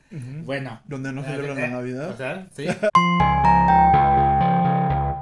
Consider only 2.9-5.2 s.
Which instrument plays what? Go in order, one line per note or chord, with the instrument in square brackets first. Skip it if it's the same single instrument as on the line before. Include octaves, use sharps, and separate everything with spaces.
[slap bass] F3 [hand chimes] C6
[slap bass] C#2 [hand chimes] G#5
[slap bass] F3 [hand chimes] A#5
[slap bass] C#2 [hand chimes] G5
[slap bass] C#2
C#3
F3
C#3
C#2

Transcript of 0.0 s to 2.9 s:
Bueno. Donde no celebran la Navidad. O sea, sí.